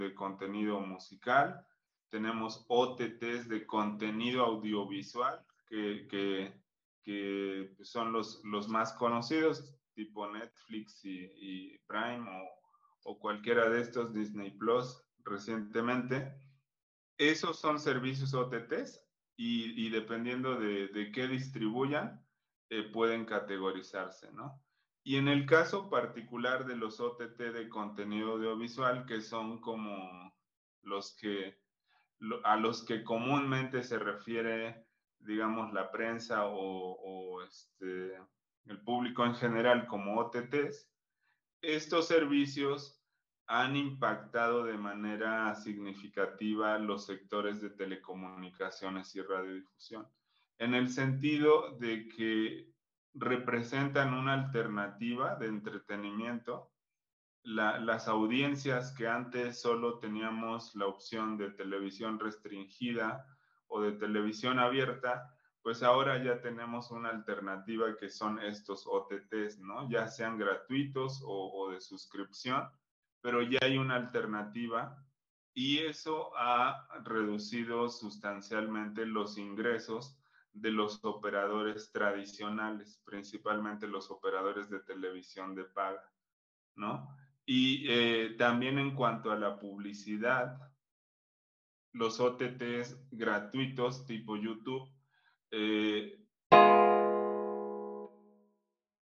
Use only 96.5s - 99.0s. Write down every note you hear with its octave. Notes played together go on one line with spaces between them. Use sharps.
G#3 B3 F4 D#5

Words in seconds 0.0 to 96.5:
de contenido musical. Tenemos OTTs de contenido audiovisual, que, que, son los, los, más conocidos, tipo Netflix y, Prime o, o, cualquiera de estos, Disney Plus recientemente. Esos son servicios OTTs y, y dependiendo de, de, qué distribuyan, eh, pueden categorizarse, ¿no? Y en el caso particular de los OTT de contenido audiovisual, que son como los que, a los que comúnmente se refiere digamos, la prensa o, este, el público en general como OTTs, estos servicios han impactado de manera significativa los sectores de telecomunicaciones y radiodifusión, en el sentido de que representan una alternativa de entretenimiento. Las audiencias que antes solo teníamos la opción de televisión restringida o de televisión abierta, pues ahora ya tenemos una alternativa que son estos OTTs, ¿no? Ya sean gratuitos o, de suscripción, pero ya hay una alternativa y eso ha reducido sustancialmente los ingresos de los operadores tradicionales, principalmente los operadores de televisión de paga, ¿no? Y eh, también en cuanto a la publicidad, los OTTs gratuitos tipo YouTube, eh,